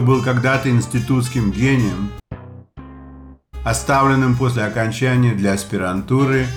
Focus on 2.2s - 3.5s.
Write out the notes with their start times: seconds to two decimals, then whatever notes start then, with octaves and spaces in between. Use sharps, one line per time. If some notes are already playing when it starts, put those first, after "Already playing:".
2.31 F#2 B2
2.77 C#2 C4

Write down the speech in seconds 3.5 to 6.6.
оставленным после окончания для аспирантуры